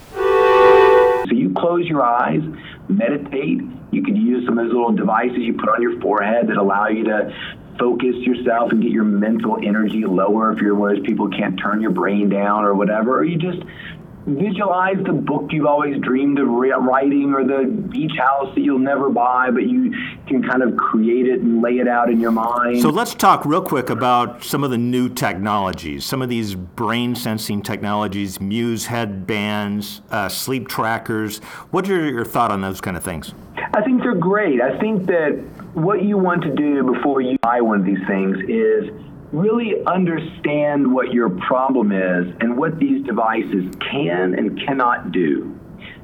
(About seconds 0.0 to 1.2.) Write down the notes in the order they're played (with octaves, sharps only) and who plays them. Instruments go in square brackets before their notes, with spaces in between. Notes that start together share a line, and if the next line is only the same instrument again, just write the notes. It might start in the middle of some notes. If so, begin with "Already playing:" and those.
[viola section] F#4 G4 A4 B4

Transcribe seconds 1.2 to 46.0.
So you close your eyes, meditate. You can use some of those little devices you put on your forehead that allow you to focus yourself and get your mental energy lower if you're one of those people who can't turn your brain down or whatever. Or you just visualize the book you've always dreamed of writing or the beach house that you'll never buy, but you can kind of create it and lay it out in your mind. So let's talk real quick about some of the new technologies, some of these brain sensing technologies, Muse headbands, uh, sleep trackers. What's are your thought on those kind of things? I think they're great. I think that what you want to do before you buy one of these things is really understand what your problem is and what these devices can and cannot do.